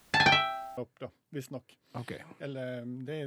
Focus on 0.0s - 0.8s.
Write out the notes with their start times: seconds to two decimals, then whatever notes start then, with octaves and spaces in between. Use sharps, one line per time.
0.14 A5
0.20 G#5
0.26 G5
0.32 E5